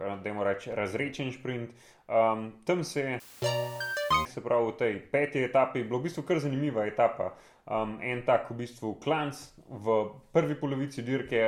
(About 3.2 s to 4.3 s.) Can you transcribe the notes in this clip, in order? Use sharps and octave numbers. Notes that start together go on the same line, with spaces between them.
B2 D5 A#5
G6
D5
D#2 C6 D#6 C#7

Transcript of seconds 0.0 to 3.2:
uh, dajmo reči, razrečen šprint. Um, tam se je,